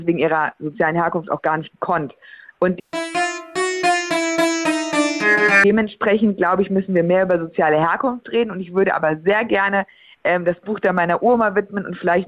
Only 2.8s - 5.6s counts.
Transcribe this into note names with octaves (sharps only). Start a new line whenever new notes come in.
E4
F4
F#4
F4
E4
E4
D#4
D4
G#3
G#3
G3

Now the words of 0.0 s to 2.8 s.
es wegen ihrer sozialen Herkunft auch gar nicht gekonnt. Und